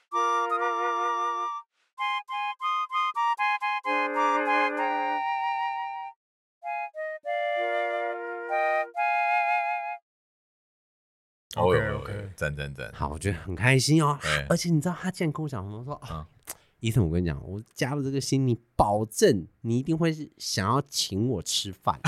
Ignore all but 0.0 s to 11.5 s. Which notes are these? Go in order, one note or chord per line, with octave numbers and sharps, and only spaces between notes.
F4 A#4 A#5 D6
D#6
A#5 D6
G#5 C6
G#5 C6
C6 D#6
C6 D#6
A#5 D6
G#5 C6
G#5 C6
D4 G#4 C5 G#5 C6
A#5 D6
G#5 C6
G5 A#5
F5 G#5
D#5
D5 F5
F4 A#4
D#5 G5
F5 G#5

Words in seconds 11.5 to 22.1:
OK OK，赞赞赞，好，我觉得很开心哦。而且你知道他竟然跟我讲什么说啊？医生，我跟你讲，我加了这个心，你保证你一定会是想要请我吃饭。